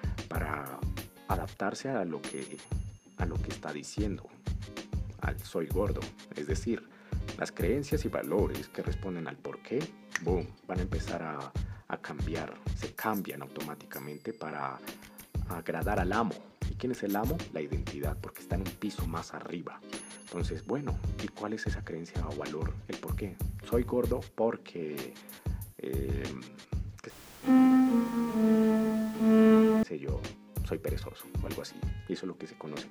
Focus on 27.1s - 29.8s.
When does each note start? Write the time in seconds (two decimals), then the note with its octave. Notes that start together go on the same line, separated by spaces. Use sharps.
27.45 C4
27.89 A#3
28.31 A3
29.18 A3